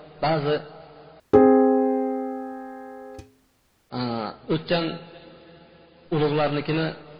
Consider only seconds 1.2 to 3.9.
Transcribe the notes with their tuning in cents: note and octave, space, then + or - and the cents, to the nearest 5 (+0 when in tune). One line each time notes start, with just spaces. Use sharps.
C4 +0 G#4 +0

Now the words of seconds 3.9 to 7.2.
o'tgan ulug'larnikini